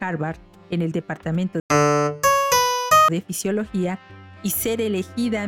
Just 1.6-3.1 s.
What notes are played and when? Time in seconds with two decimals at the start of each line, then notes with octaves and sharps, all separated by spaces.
1.70 D3
2.24 C#5
2.52 B4
2.91 D#5